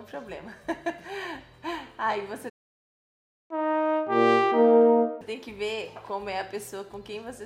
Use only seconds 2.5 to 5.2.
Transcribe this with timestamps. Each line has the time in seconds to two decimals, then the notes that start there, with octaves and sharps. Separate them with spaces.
3.52 D#4
4.09 A#2 G4
4.53 A#3 D#4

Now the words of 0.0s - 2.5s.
problema. Aí você